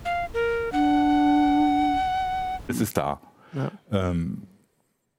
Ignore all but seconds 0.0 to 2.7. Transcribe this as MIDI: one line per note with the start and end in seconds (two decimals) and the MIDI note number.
0.05 0.25 77
0.34 0.72 70
0.72 1.92 62
0.72 2.55 78